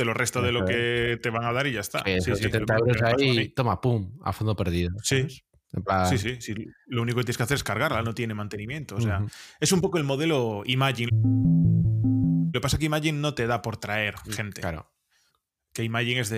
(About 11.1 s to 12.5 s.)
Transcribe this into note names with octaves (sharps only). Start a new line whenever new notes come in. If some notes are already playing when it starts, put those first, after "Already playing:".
Already playing: A2
C4
E3
A2
A2
C4
E3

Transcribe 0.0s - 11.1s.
te lo resta de lo que te van a dar y ya está. Que Sí, esos sí, 70 lo mismo euros ahí, toma, pum, a fondo perdido. Sí. Sí, sí, sí. Lo único que tienes que hacer es cargarla, no tiene mantenimiento. O sea, es un poco el modelo Imagine.